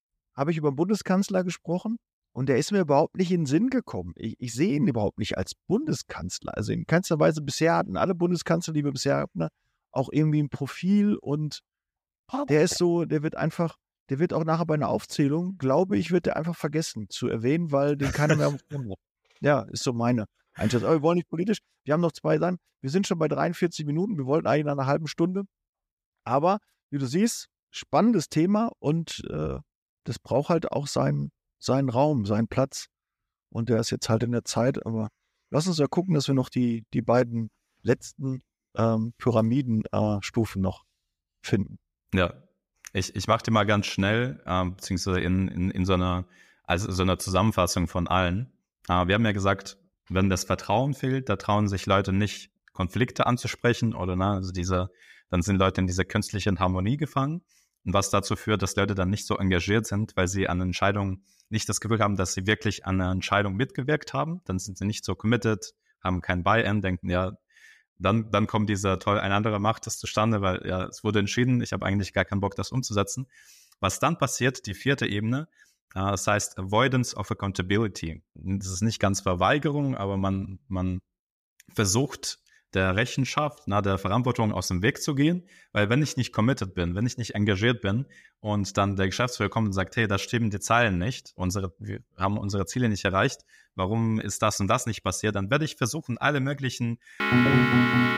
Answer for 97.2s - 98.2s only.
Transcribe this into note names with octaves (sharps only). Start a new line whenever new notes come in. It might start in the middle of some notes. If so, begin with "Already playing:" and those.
Already playing: G#3 C#4 F#4 A4
B2
C#3
B2
B2
B2